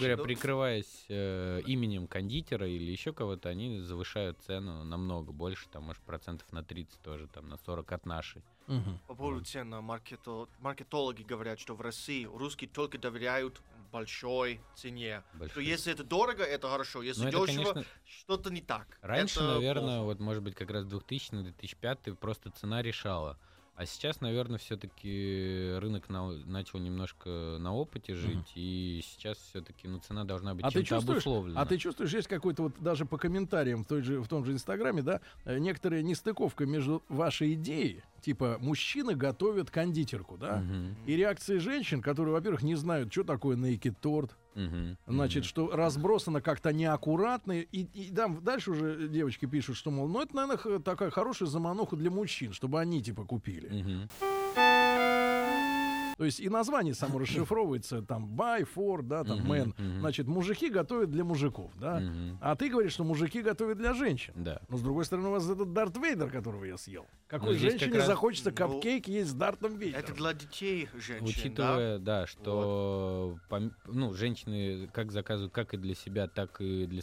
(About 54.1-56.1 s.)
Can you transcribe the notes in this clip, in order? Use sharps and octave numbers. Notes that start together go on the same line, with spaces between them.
G4
B3 A5
F5
C#4 A5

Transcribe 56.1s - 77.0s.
То есть и название само расшифровывается, там, buy for, да, там, man. мгм. Значит, мужики готовят для мужиков, да. А ты говоришь, что мужики готовят для женщин. Да. Но с другой стороны, у вас этот Дарт Вейдер, которого я съел. Какой Ну, женщине как раз- захочется Ну, капкейк есть с Дартом Вейдером? Это для детей женщин, да? Учитывая, да, что пом- ну, женщины как заказывают как и для себя, так и для